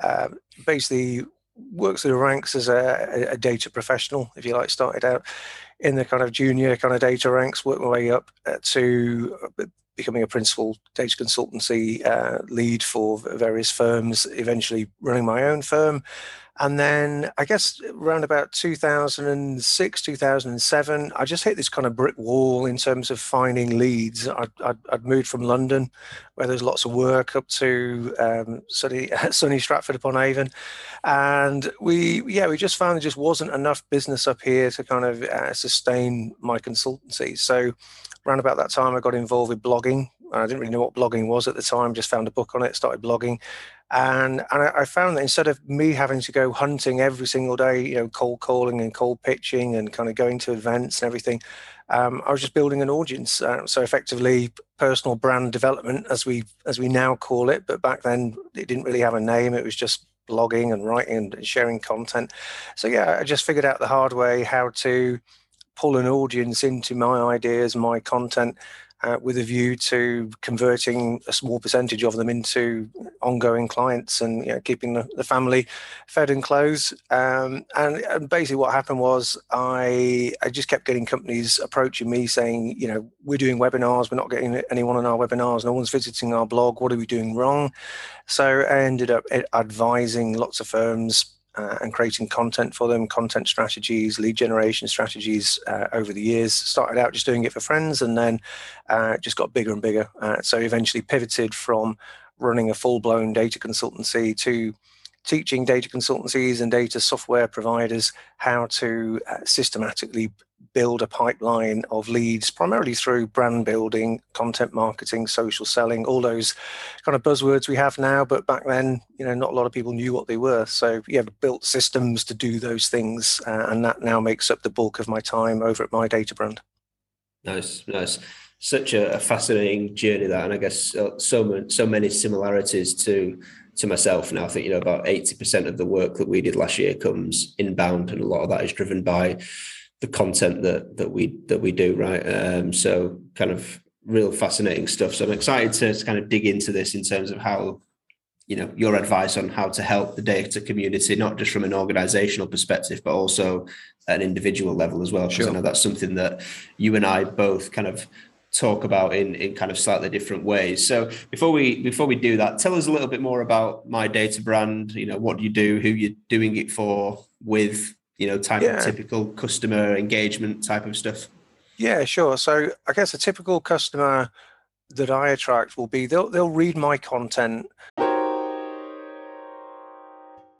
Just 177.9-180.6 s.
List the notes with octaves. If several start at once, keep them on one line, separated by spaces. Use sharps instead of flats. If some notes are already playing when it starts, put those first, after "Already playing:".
D#4 F#4 G4 A#4 C5 C#5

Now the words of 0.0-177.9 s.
Uh, basically, worked through the ranks as a, a, data professional, if you like. Started out in the kind of junior kind of data ranks, worked my way up uh, to uh, becoming a principal data consultancy uh, lead for various firms, eventually running my own firm. And then I guess around about 2006, 2007, I just hit this kind of brick wall in terms of finding leads. I'd, I'd, I'd moved from London, where there's lots of work, up to um, sunny, sunny Stratford upon Avon. And we, yeah, we just found there just wasn't enough business up here to kind of uh, sustain my consultancy. So around about that time, I got involved with blogging. I didn't really know what blogging was at the time. Just found a book on it, started blogging, and and I, I, found that instead of me having to go hunting every single day, you know, cold calling and cold pitching and kind of going to events and everything, um, I was just building an audience. Uh, so effectively, personal brand development, as we as we now call it, but back then it didn't really have a name. It was just blogging and writing and sharing content. So yeah, I just figured out the hard way how to pull an audience into my ideas, my content, uh, with a view to converting a small percentage of them into ongoing clients and you know, keeping the, the, family fed and clothed. Um, and, and, basically, what happened was I I just kept getting companies approaching me saying, you know, we're doing webinars, we're not getting anyone on our webinars, no one's visiting our blog. What are we doing wrong? So I ended up advising lots of firms uh, and creating content for them, content strategies, lead generation strategies uh, over the years. Started out just doing it for friends and then uh, just got bigger and bigger. Uh, so eventually pivoted from running a full blown data consultancy to teaching data consultancies and data software providers how to uh, systematically build a pipeline of leads primarily through brand building content marketing social selling all those kind of buzzwords we have now. But back then you know not a lot of people knew what they were. So yeah built systems to do those things uh, and that now makes up the bulk of my time over at my data brand. Nice nice. Such a, fascinating journey that and i guess uh, so, so many similarities to to myself now. I think you know about eighty percent of the work that we did last year comes inbound, and a lot of that is driven by the content that that we that we do. Right, um, so kind of real fascinating stuff. So I'm excited to, to kind of dig into this in terms of how you know your advice on how to help the data community, not just from an organizational perspective, but also an individual level as well. Because sure. I know that's something that you and I both kind of talk about in in kind of slightly different ways. So before we before we do that, tell us a little bit more about my data brand. You know, what do you do, who you're doing it for, with you know, type yeah. of typical customer engagement type of stuff. Yeah, sure. So I guess a typical customer that I attract will be they'll they'll read my content